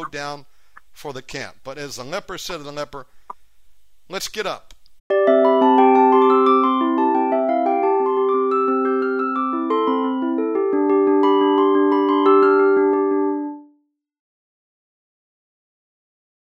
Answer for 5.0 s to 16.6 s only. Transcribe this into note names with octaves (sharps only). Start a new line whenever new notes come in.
G4 D5
C4 E5
G4 B5
C4 A5
G4 G5
C4 A5
G4 C6
D6
C4 E6
C4 D6
C4 C6
E4
G4 A5
C4 G5
C4 E5
E4 F5
G4 G5
G4 A5
C4
C6
G4
D6
C4
G4 E6
C4 E6
G4 G6
C4 F6
C4 E6
C4 D6
E4
A4 C6
C4 B5
C4
E4
A4
G4
D4
G4
D4
G4 B5
D4
G4 C6
D4
G4 B5
D4 C6
G4 E6
D4 F6
G4
D4
G4
D4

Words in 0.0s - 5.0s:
down for the camp. But as the leper said to the leper, let's get up.